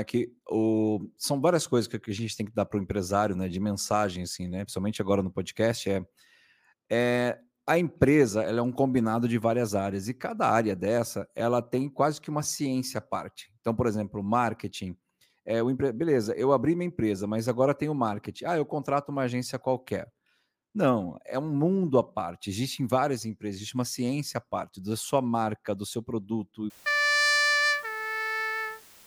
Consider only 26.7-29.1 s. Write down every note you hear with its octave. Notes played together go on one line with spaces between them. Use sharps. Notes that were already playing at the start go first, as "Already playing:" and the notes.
D5
A4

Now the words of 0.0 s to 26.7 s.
Que o, são várias coisas que a gente tem que dar para o empresário, né? De mensagem, assim, né? Principalmente agora no podcast, é, é a empresa ela é um combinado de várias áreas e cada área dessa ela tem quase que uma ciência à parte. Então, por exemplo, marketing é, o empre... Beleza, eu abri minha empresa, mas agora tenho marketing. Ah, eu contrato uma agência qualquer. Não, é um mundo à parte. Existem várias empresas, existe uma ciência à parte da sua marca, do seu produto e